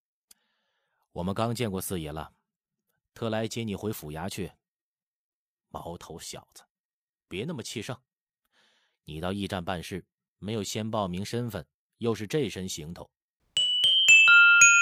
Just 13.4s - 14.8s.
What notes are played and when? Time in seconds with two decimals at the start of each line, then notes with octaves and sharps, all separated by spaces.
13.57 F#7
13.84 G7
14.08 E7
14.28 F6
14.61 D#7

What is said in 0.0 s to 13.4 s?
我们刚见过四爷了。”特来接你回府衙去。毛头小子，别那么气盛。你到驿站办事，没有先报名身份，又是这身行头，